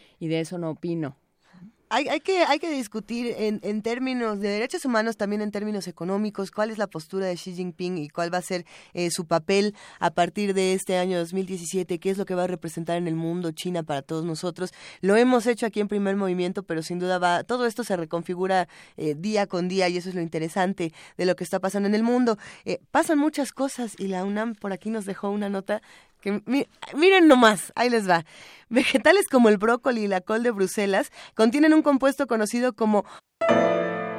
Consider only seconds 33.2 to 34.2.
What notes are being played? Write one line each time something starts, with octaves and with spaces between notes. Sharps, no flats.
E5
A2 F3 B3 E4 D5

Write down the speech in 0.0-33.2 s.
y de eso no opino. Hay, hay, que, hay que discutir en, en términos de derechos humanos, también en términos económicos, cuál es la postura de Xi Jinping y cuál va a ser eh, su papel a partir de este año 2017, qué es lo que va a representar en el mundo China para todos nosotros. Lo hemos hecho aquí en primer movimiento, pero sin duda va, todo esto se reconfigura eh, día con día y eso es lo interesante de lo que está pasando en el mundo. Eh, pasan muchas cosas y la UNAM por aquí nos dejó una nota que mi- miren nomás, ahí les va. Vegetales como el brócoli y la col de Bruselas contienen un compuesto conocido como